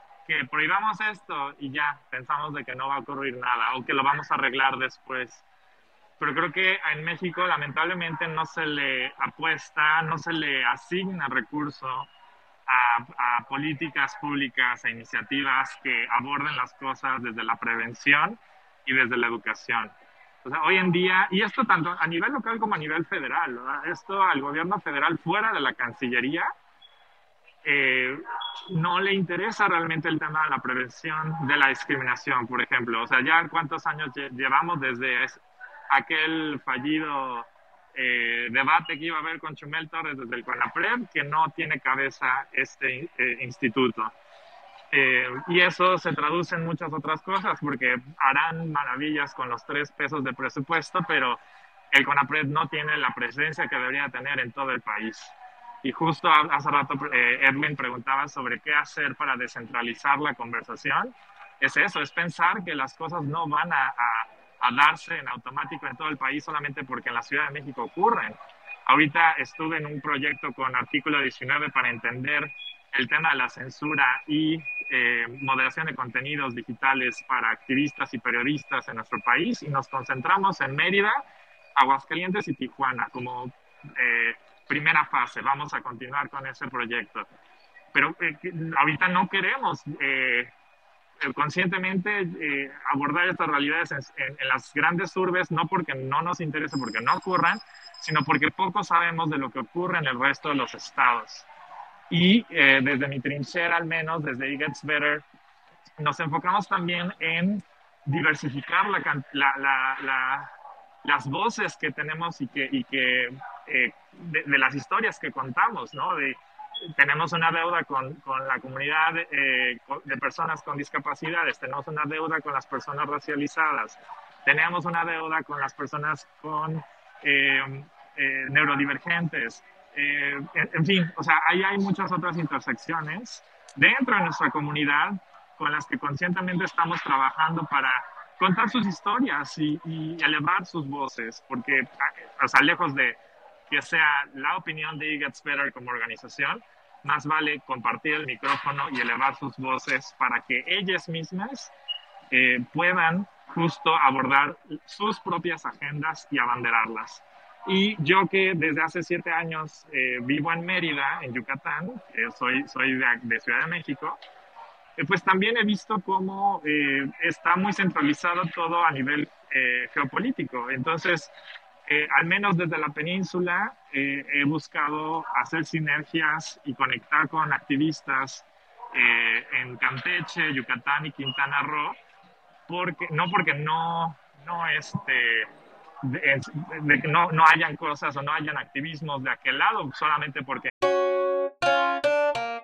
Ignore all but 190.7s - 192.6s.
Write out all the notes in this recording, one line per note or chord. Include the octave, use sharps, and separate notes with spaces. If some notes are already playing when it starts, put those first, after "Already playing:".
C#4 F#4
C#4 F4
D4
A#3